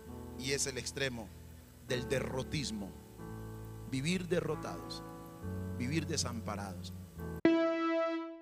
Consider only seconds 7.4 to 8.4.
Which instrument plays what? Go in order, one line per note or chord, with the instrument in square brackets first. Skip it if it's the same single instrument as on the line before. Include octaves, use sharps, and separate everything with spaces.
[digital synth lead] E4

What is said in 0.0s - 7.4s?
Y es el extremo del derrotismo. Vivir derrotados. Vivir desamparados.